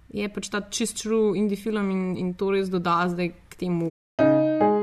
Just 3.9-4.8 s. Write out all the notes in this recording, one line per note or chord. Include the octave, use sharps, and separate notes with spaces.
C#3 D#4
G#3 G#4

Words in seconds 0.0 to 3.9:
je pač ta čist true indie film in, in to res doda zdaj k, temu,